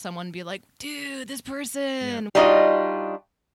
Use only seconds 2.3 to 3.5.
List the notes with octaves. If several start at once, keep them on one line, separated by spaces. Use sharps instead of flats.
G3 D4 D#4 F4 F#4 D#5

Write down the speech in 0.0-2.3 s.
someone and be like, "Dude, this person, Yeah.